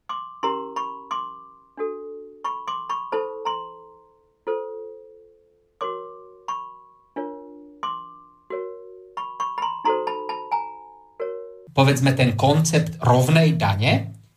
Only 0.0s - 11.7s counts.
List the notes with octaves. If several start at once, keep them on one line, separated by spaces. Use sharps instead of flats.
C6 D6
C#4 E4 G4 A#4 A#5 C6
B5 C#6
C6 D6
D4 F#4 A4
B5 C#6
C6 D6
B5 C#6
E4 A4 C5 A5 B5
A#5 C6
F4 A4 C5
F#4 A#4 C#5 C6 D6
B5 C#6
D4 F4 A#4 C#5
C6 D6
F#4 A#4 C#5
B5 C#6
B5 C#6
B5
A#5 C6
D#4 F#4 A4 C5 A#5 C6
A5 B5
A5 B5
G#5 A#5
F#4 A#4 C#5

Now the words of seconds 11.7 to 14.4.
povedzme ten koncept rovnej dane,